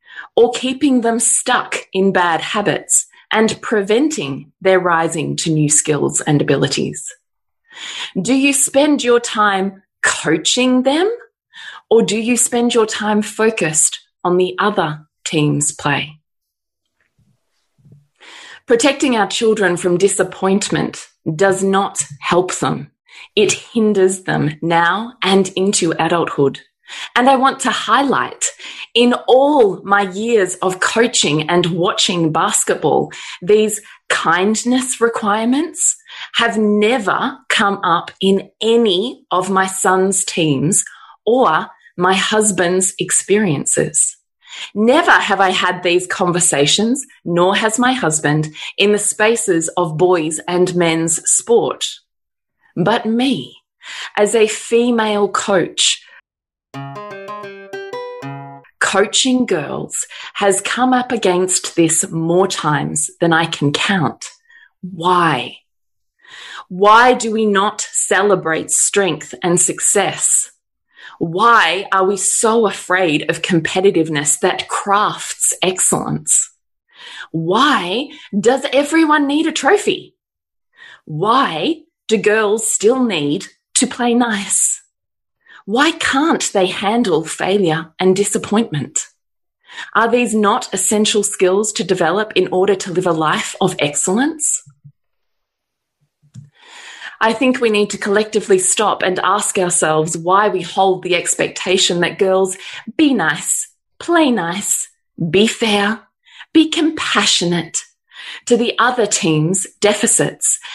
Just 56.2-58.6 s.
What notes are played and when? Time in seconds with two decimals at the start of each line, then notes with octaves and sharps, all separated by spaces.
56.74 C#3
56.95 G#3
57.11 G3
57.28 G#3
57.43 G3
57.73 G4
57.93 B4
58.22 C#3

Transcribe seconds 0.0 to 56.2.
or keeping them stuck in bad habits and preventing their rising to new skills and abilities? Do you spend your time coaching them or do you spend your time focused on the other team's play? Protecting our children from disappointment does not help them. It hinders them now and into adulthood. And I want to highlight in all my years of coaching and watching basketball, these kindness requirements have never come up in any of my son's teams or my husband's experiences. Never have I had these conversations, nor has my husband, in the spaces of boys and men's sport. But me, as a female coach,